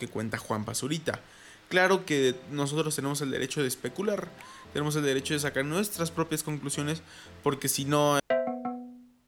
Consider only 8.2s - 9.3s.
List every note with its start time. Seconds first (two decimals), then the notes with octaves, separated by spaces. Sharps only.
8.30 B3 C5 E5
8.47 B3
8.65 B3